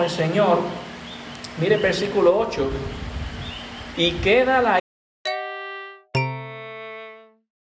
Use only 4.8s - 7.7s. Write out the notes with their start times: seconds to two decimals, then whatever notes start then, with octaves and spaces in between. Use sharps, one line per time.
5.25 G4 D#5 F#5
6.15 C3 A3 A#5 D7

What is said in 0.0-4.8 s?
el Señor. Mire el versículo 8. Y queda la